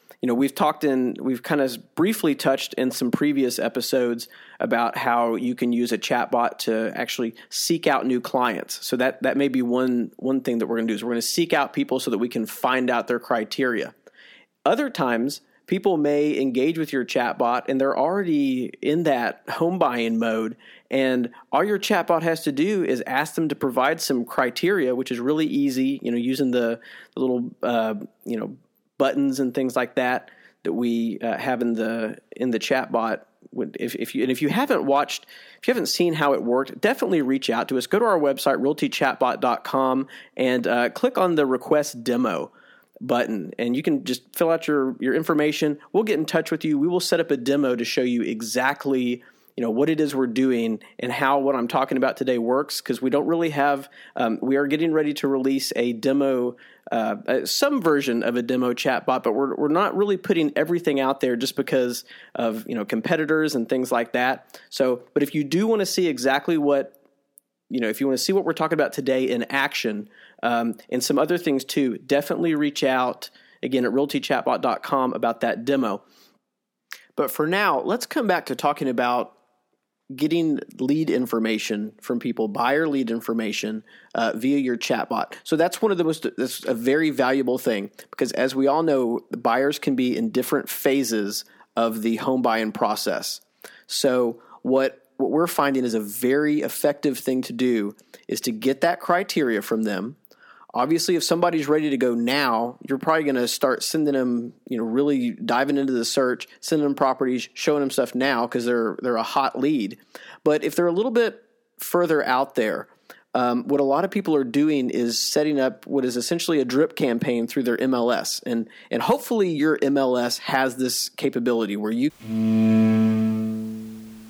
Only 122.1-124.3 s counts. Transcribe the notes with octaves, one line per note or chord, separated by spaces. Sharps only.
A2